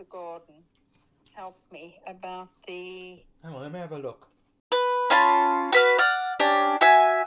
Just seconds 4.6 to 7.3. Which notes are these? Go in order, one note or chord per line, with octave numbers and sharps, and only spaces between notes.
B4
C#4 F4 A5 B5
F#4 B4 F6
D5 F#5 F6
C#4 D4 G4
F#4 E5 G#5